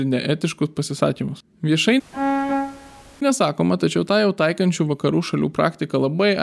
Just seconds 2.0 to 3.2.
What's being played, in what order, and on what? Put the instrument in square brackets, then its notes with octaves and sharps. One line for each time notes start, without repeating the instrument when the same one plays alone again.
[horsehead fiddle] C#4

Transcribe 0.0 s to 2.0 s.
neetiškus pasisakymus. Viešai